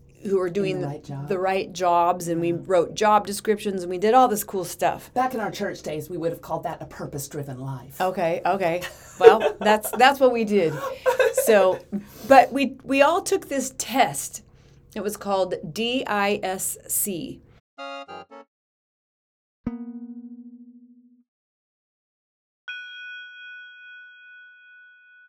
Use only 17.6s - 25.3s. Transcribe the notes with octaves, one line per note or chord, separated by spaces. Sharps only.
C#4 F5 D#6 F6
F#2 E3 F#3 G#4 G5 F6
A#3 C#4 A4
A#3 B3
F#6 D#7